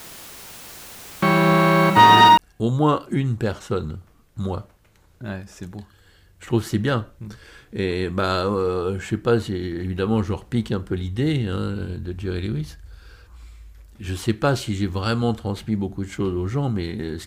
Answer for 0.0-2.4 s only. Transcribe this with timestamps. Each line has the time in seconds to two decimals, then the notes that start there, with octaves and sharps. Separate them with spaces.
1.22 E3 G3 C#5
1.96 A2 D#4 F#5 A#5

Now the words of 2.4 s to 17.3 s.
au moins une personne, moi. Ouais, c'est beau. Je trouve c'est bien. Mm. Et bah, euh, je sais pas, évidemment, je repique un peu l'idée hein, de Jerry Lewis je ne sais pas si j'ai vraiment transmis beaucoup de choses aux gens, mais ce